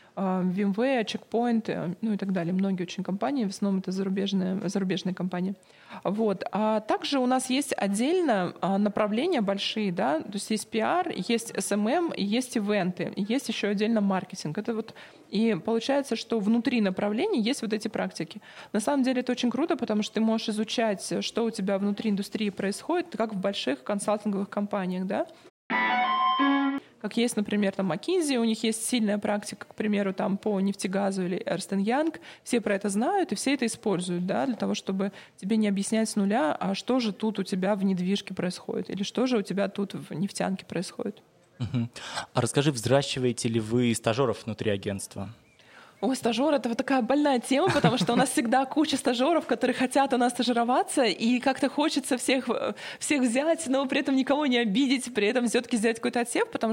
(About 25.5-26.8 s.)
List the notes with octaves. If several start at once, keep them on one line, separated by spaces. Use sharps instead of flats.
A3 B5
F#5
C6
C#4